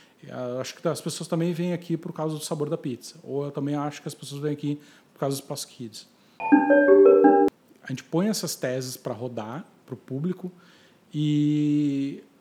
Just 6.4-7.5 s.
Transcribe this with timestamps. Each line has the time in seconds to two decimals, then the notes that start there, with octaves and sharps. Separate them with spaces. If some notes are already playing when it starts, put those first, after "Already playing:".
Already playing: A5
6.52 D4
6.70 C#5
6.88 G4
7.06 A#4
7.24 D4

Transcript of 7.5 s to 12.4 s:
A gente põe essas teses para rodar para o público e